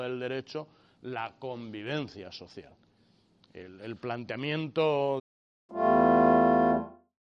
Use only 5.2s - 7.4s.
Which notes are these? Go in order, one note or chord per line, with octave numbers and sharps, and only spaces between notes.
E2 G3 A3 F4